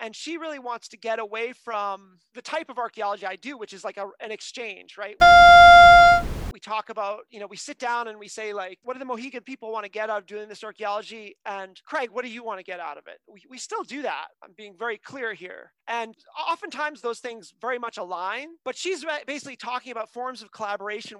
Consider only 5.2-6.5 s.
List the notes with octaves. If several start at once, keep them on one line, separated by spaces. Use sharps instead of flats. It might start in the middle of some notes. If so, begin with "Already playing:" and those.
F5